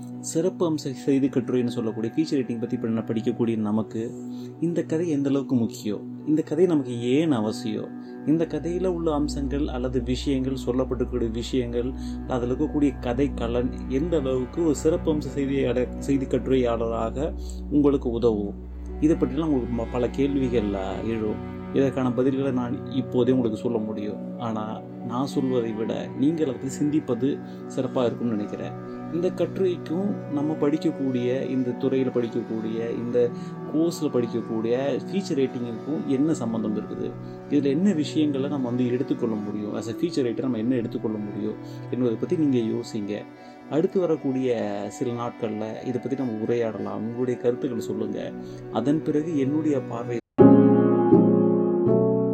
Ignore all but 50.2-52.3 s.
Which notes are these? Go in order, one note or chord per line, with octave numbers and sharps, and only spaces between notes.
A#2 F3 G#3 C4 C#4
A#2 F3 G#3 C4
B2 F#3 A3